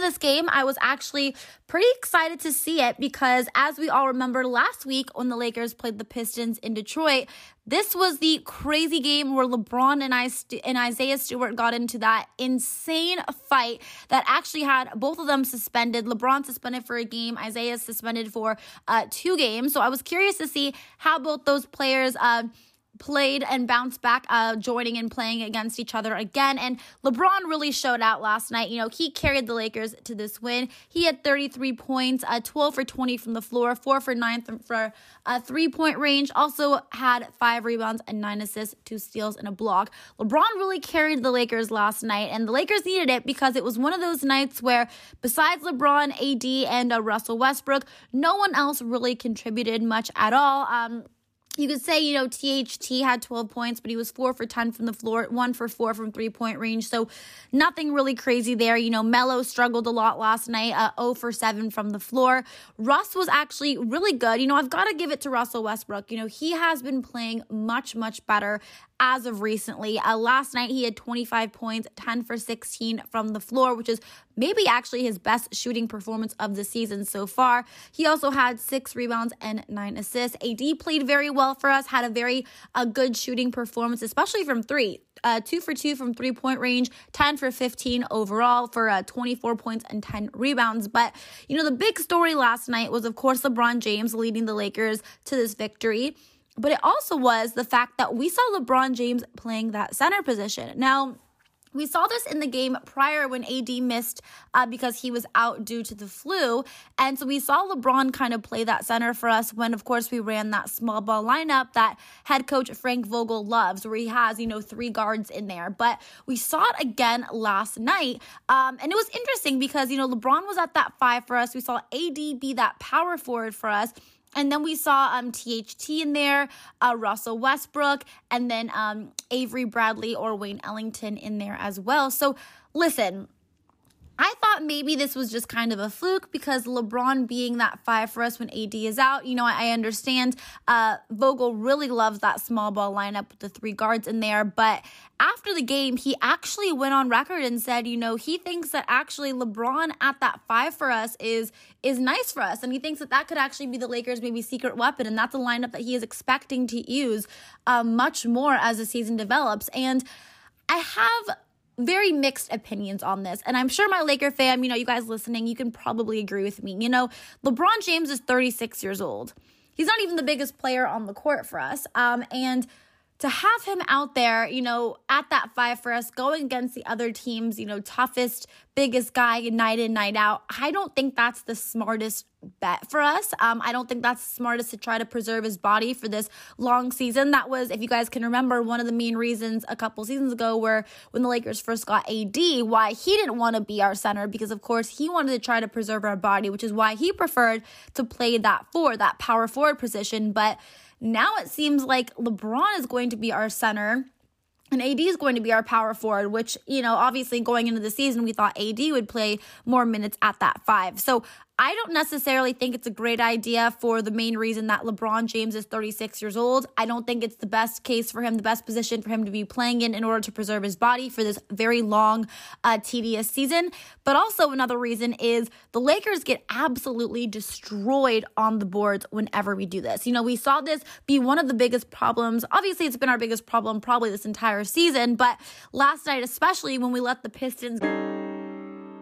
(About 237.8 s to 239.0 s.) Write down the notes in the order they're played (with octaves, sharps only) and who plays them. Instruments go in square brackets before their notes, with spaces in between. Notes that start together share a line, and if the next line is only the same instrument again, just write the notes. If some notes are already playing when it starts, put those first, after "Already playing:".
[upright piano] G3 C#4 D#4 A4 G#6 C7